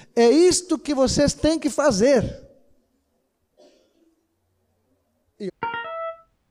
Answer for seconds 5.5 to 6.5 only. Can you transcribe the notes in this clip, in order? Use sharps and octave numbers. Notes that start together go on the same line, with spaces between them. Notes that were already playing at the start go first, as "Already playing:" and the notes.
A#4
A#4
E5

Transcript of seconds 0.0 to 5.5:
É isto que vocês têm que fazer. E